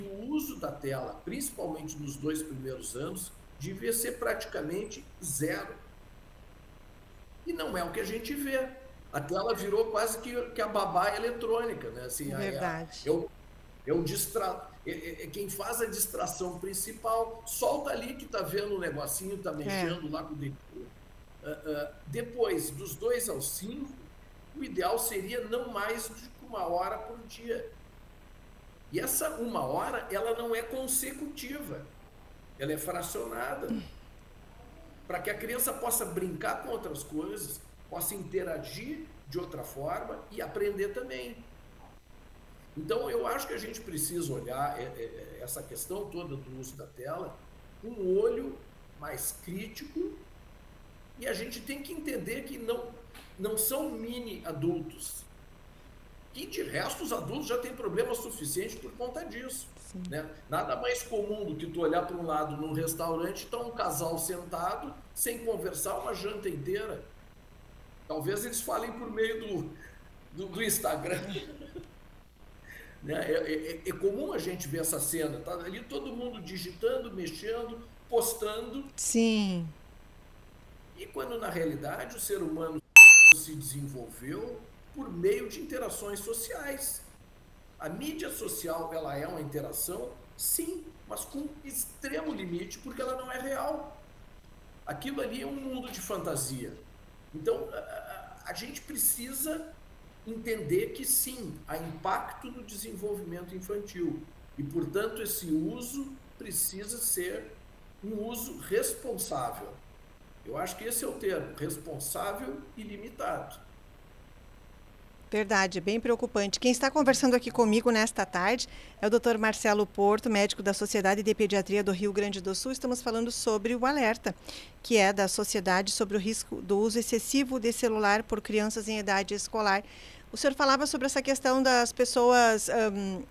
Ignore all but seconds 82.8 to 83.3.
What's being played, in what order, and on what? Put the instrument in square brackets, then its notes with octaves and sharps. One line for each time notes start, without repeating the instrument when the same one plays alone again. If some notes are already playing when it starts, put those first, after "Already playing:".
[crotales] E7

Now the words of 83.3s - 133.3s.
se desenvolveu por meio de interações sociais. A mídia social ela é uma interação, sim, mas com extremo limite, porque ela não é real. Aquilo ali é um mundo de fantasia. Então a, gente precisa entender que sim, há impacto no desenvolvimento infantil e, portanto, esse uso precisa ser um uso responsável. Eu acho que esse é o termo, responsável e limitado. Verdade, bem preocupante. Quem está conversando aqui comigo nesta tarde é o Dr. Marcelo Porto, médico da Sociedade de Pediatria do Rio Grande do Sul. Estamos falando sobre o alerta, que é da Sociedade sobre o risco do uso excessivo de celular por crianças em idade escolar. O senhor falava sobre essa questão das pessoas um,